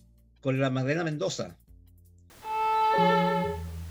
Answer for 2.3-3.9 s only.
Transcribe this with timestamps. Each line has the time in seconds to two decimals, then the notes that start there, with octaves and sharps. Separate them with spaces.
2.48 A4
2.94 F3 G#4 C#5
3.44 E2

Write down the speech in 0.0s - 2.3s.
con la Magdalena Mendoza.